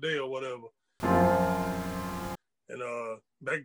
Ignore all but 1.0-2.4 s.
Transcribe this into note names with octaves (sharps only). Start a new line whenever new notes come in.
F#2 F3 C4 F4